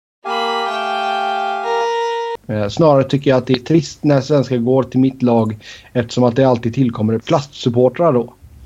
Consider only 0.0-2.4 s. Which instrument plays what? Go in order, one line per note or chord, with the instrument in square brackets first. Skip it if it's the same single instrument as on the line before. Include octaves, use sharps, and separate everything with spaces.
[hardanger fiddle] A#3 B5 [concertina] G4 F5 G#5
[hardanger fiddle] A3 G5
A#4 B4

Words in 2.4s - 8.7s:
Eh, snarare tycker jag att det är trist när svenskar går till mitt lag eftersom att det alltid tillkommer plastsupportrar då.